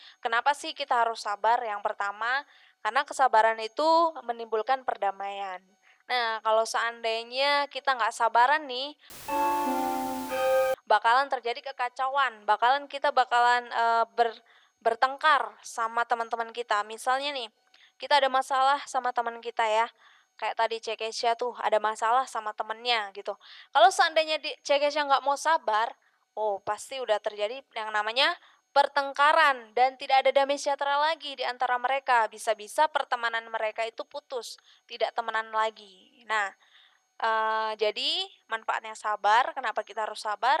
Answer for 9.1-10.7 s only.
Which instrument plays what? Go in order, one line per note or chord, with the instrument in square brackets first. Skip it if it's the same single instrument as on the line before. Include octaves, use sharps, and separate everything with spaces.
[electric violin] D4 F4 [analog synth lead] C#5 [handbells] A5
[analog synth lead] C4
[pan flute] C5 [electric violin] G5 [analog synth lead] D#6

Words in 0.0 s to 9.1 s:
kenapa sih kita harus sabar yang pertama karena kesabaran itu menimbulkan perdamaian Nah, kalau seandainya kita nggak sabaran nih,